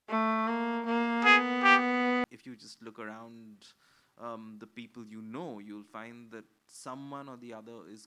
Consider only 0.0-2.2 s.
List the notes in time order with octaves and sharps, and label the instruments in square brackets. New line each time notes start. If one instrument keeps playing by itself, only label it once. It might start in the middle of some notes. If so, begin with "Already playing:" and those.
[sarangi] A3
A#3
A#3
[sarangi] B3 [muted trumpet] G#4
[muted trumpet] G4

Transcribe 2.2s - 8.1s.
if you just look around um, the people you know you'll find that someone or the other is